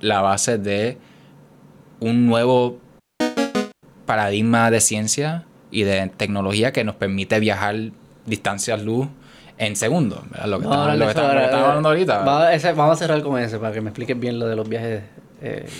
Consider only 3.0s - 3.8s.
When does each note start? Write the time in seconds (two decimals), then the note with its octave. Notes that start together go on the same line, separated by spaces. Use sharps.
3.20 B3 D#4
3.37 A#3 C#4
3.55 G#3 B3